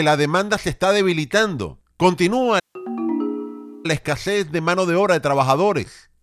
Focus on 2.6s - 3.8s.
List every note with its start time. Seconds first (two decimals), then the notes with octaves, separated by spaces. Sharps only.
2.75 F#4
2.86 A#3
2.98 E4
3.09 D4
3.20 G#4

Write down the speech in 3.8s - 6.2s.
la escasez de mano de obra de trabajadores.